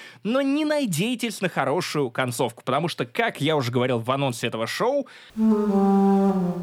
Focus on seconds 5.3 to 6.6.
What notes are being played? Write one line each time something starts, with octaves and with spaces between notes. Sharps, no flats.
A3
G#3
G3
F#3
F3